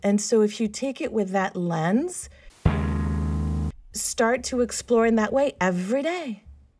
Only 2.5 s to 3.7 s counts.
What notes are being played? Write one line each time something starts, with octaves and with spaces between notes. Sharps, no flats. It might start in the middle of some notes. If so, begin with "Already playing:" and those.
D#2 C#3 G#3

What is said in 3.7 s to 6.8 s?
start to explore in that way every day.